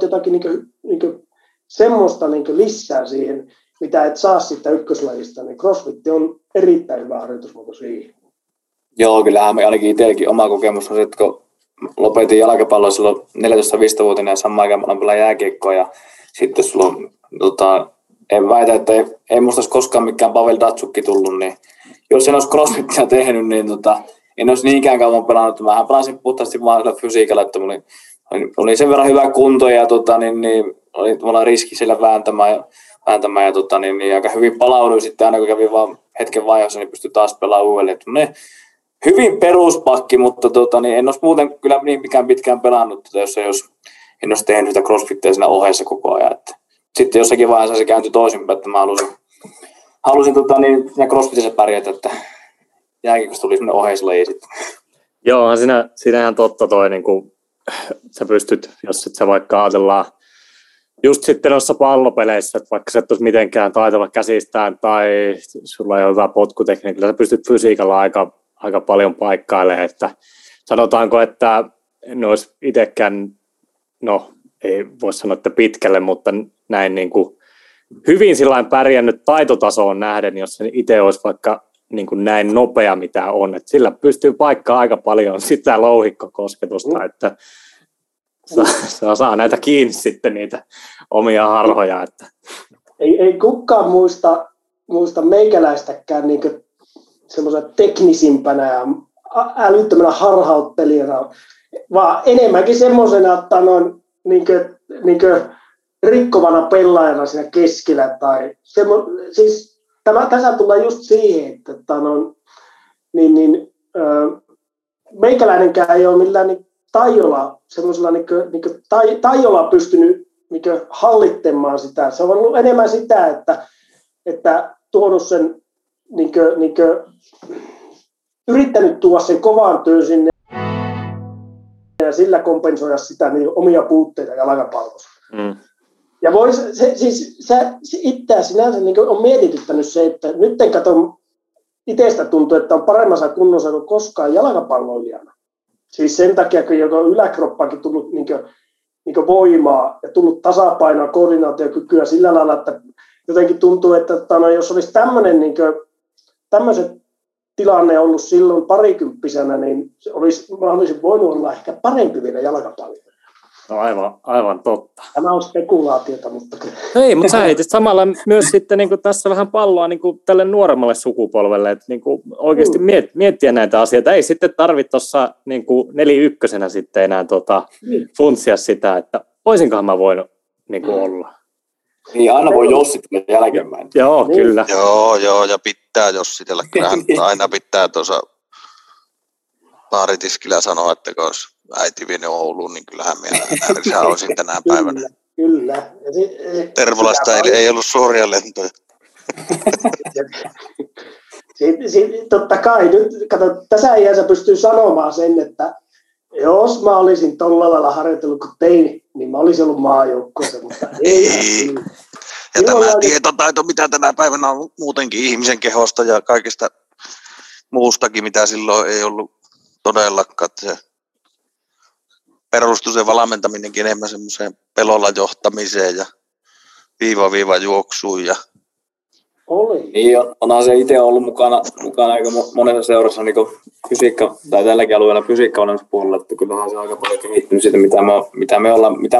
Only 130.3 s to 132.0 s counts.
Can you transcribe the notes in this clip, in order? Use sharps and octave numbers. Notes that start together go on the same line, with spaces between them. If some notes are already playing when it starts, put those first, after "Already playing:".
G#2 E3 B3 F#4 A4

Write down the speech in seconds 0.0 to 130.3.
jotakin niin kuin, niin kuin, semmoista niin kuin lisää siihen, mitä et saa siitä ykköslajista, niin crossfit on erittäin hyvä harjoitusmuoto siihen. Joo, kyllähän me ainakin itselläkin oma kokemus on, että kun lopetin jalkapalloa silloin 14-15-vuotiaana ja samaan aikaan mä pelaa jääkiekkoa ja sitten sulla on, tota, en väitä, että ei, ei musta olisi koskaan mikään Pavel Datsukki tullut, niin jos en olisi crossfittiä tehnyt, niin tota, en olisi niinkään kauan pelannut. Mähän pelasin puhtaasti vaan sillä fysiikalla, että oli, oli sen verran hyvä kunto ja tota, niin, niin, oli mulla riski sillä vääntämään ja, vääntämään ja, tota, niin, niin, aika hyvin palauduin sitten aina kun kävin vaan hetken vaiheessa, niin pystyi taas pelaamaan uudelleen. Ne, hyvin peruspakki, mutta tota, niin en olisi muuten kyllä niin mikään pitkään pelannut, jos, jos en olisi tehnyt sitä crossfittiä siinä ohessa koko ajan. Että. Sitten jossakin vaiheessa se kääntyi toisinpäin, että mä halusin, halusin tota, niin, siinä crossfitissä pärjätä, että jääkiekosta tuli sellainen oheislaji sitten. Joo, siinä, siinä ihan totta toi, niin kuin, sä pystyt, jos et sä vaikka ajatellaan, just sitten noissa pallopeleissä, että vaikka sä et mitenkään taitava käsistään tai sulla ei ole hyvä potkutekniikka, sä pystyt fysiikalla aika aika paljon paikkailee, että sanotaanko, että en olisi itsekään, no ei voi sanoa, että pitkälle, mutta näin niin kuin hyvin sillä pärjännyt taitotasoon nähden, jos se itse olisi vaikka niin kuin näin nopea mitä on, että sillä pystyy paikkaa aika paljon sitä louhikkokosketusta, mm. että saa, saa, saa näitä kiinni sitten niitä omia harhoja. Että. Ei, ei kukaan muista, muista meikäläistäkään niin semmoisena teknisimpänä ja älyttömänä harhauttelijana, vaan enemmänkin semmoisena, että noin niin kuin, niin kuin rikkovana pelaajana siinä keskellä. Tai semmo, siis tämä, tässä tulee just siihen, että, että noin, niin, niin, ö, meikäläinenkään ei ole millään niin tajolla, semmoisella niin kuin, niin kuin tai, tajolla pystynyt niin kuin hallittamaan sitä. Se on ollut enemmän sitä, että, että tuonut sen niin kuin, niin kuin, yrittänyt tuoda sen kovan työn sinne